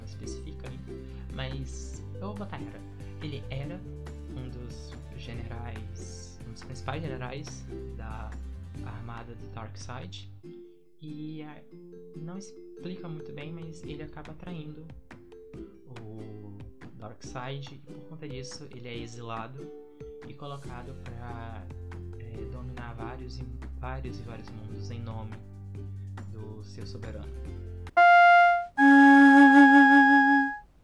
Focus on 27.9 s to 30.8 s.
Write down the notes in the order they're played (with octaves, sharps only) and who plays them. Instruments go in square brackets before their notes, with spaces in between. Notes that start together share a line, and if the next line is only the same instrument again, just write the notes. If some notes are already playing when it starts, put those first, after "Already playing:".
[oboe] F5
[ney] C#4 [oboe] G#5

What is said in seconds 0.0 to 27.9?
não especifica, hein? mas eu vou botar era. Ele era um dos generais, um dos principais generais da armada do Darkseid e é, não explica muito bem, mas ele acaba traindo o Darkseid e por conta disso ele é exilado e colocado para é, dominar vários e vários e vários mundos em nome do seu soberano.